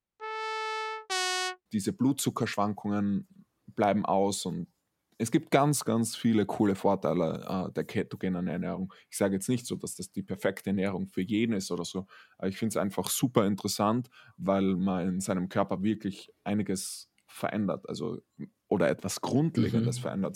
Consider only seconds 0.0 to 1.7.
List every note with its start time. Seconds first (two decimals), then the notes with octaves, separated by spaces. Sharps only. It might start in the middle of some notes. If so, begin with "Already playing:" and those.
0.22 A4
1.10 F#4